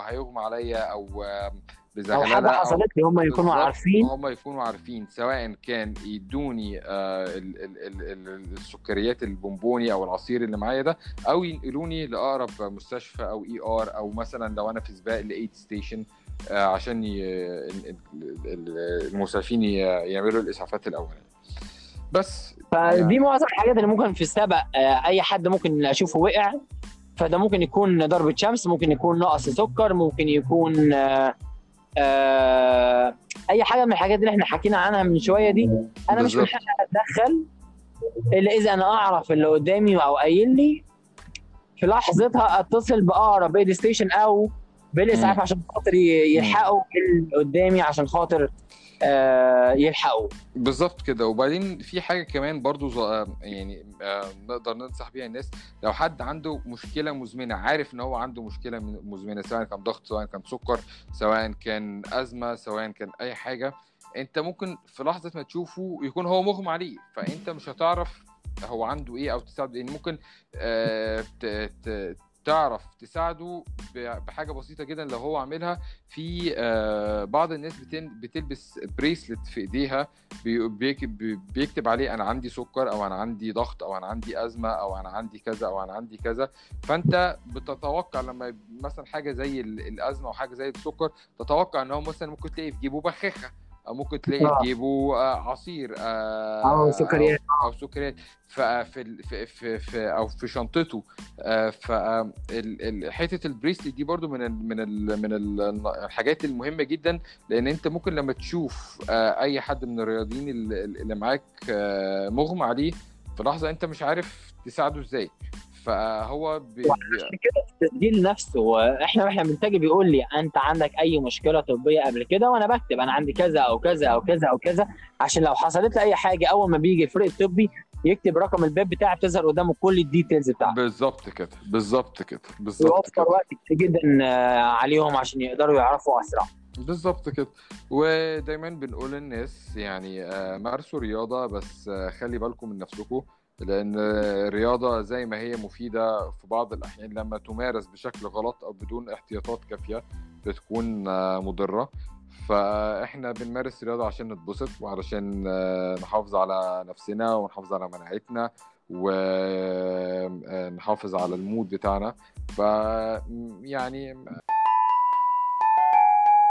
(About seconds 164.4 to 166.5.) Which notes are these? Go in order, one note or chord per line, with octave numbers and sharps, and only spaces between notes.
A5
B5
B5
B5
A5
F#5
G#5
G#5